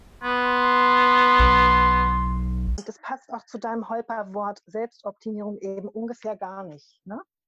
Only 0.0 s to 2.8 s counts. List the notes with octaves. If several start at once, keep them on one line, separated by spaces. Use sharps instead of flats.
B3 C6
B1